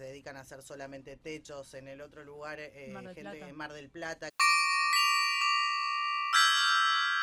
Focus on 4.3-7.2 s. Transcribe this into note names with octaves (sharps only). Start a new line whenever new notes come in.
C#6 D6 A#6 D7
B6 F7
D6
E6 F6 G6 G#6 B6